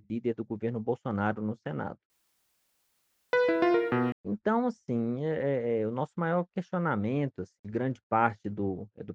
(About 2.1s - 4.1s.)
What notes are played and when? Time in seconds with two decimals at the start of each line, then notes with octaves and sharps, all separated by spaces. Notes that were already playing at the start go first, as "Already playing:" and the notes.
3.33 B4
3.48 E4
3.62 F4
3.74 A#4
3.92 B2